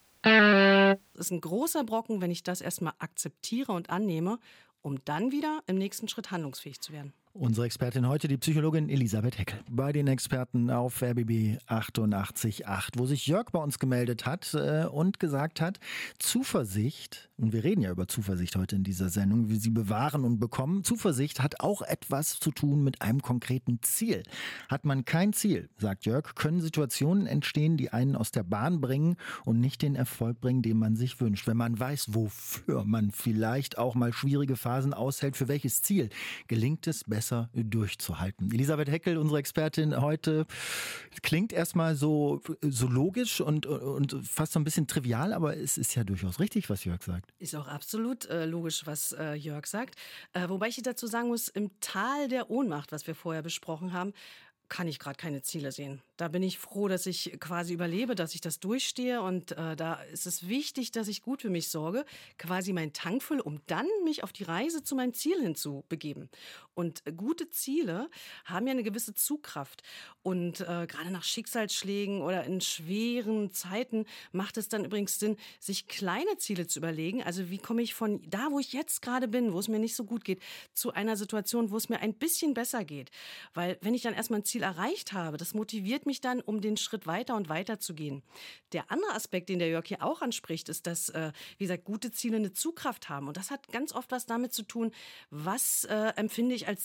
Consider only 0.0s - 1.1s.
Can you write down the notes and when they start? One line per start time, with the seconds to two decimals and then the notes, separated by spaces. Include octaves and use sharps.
0.26 A3
0.39 G#3
0.53 G3